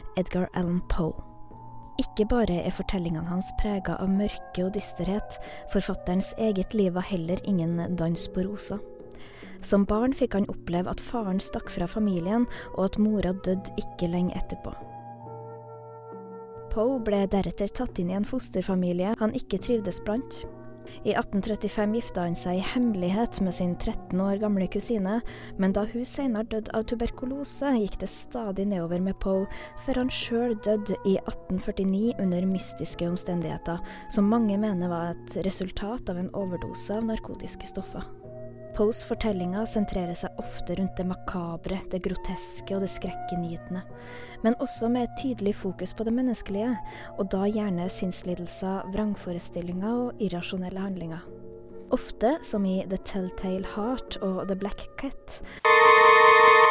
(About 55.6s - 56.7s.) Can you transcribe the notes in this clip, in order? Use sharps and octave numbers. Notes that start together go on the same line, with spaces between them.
A4 A#4 D#5 C6 C#6